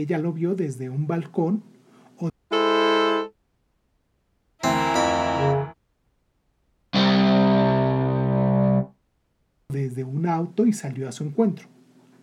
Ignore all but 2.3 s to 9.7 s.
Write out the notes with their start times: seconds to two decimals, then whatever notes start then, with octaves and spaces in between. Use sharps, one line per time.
2.52 G#3 E4 A4 C5
4.64 D2 E3 C4 E4 A#4
4.94 F2 B5
5.37 C#3
6.94 C2 G3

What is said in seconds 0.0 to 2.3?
ella lo vio desde un balcón o